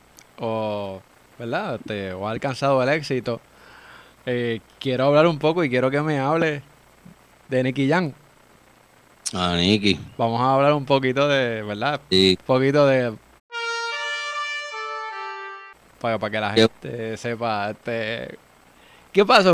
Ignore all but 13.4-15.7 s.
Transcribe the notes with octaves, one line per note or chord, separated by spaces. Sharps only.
A#4
D5
D5
A4
G4